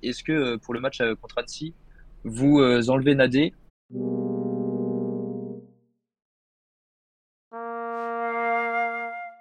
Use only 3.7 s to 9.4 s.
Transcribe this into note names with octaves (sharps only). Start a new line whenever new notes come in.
B2 G3 G#3 A#3
A#3
F5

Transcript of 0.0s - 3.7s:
Est-ce que pour le match contre Annecy, vous enlevez Nadé